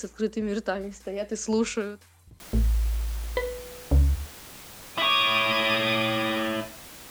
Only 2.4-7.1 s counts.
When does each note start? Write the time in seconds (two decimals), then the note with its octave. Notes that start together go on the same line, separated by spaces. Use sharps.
2.53 A1
3.37 B4
3.91 C#2
4.98 E4 C#5 D6 D#6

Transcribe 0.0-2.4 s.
открытыми ртами стоят и слушают.